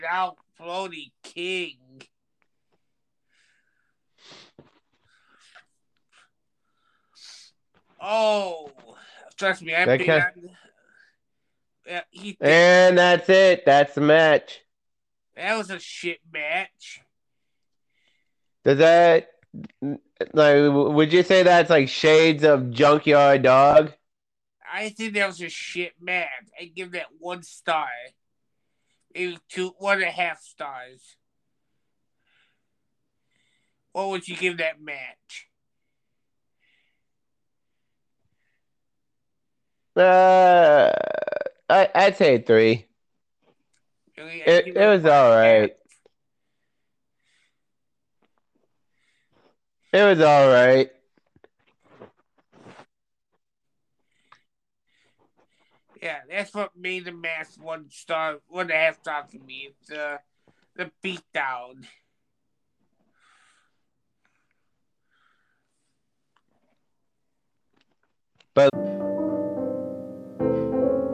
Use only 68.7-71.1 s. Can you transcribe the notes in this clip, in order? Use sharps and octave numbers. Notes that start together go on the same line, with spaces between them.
A#2 G3 A#3 D4
D4
D#4
D4
C4
E2 C3 E3 A3 C4
C4
C#4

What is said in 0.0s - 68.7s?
out Floaty King. Oh, trust me, I've That been can't- Yeah, he And that's it. That's the match. that was a shit match. Does that like would you say that's like shades of Junkyard Dog? I think that was a shit match. I give that one star. Maybe two, one and a half stars. What would you give that match? Uh, I I'd say three. Really, It it was all right. It was all right. Yeah, that's what made the match one star, one and a half star for me. It's uh, the beatdown. But